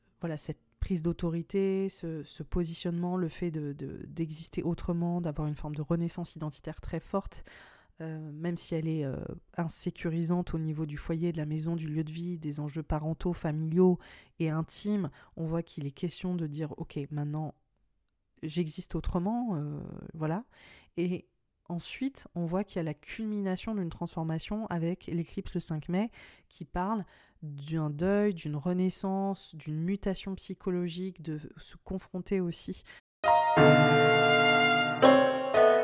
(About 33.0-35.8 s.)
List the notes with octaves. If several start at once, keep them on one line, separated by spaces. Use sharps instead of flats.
D#5 F5 A#5
B2 D3 D#3 A4 F5
C4 C#5
A3 B3 D#5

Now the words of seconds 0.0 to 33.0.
voilà cette prise d'autorité, ce, positionnement, le fait d'exister de, autrement, d'avoir une forme de renaissance identitaire très forte, euh, même si elle est euh, insécurisante au niveau du foyer, de la maison, du lieu de vie, des enjeux parentaux, familiaux et intimes, on voit qu'il est question de dire ok maintenant j'existe autrement, euh, voilà, et Ensuite, on voit qu'il y a la culmination d'une transformation avec l'éclipse le 5 mai qui parle d'un deuil, d'une renaissance, d'une mutation psychologique, de se confronter aussi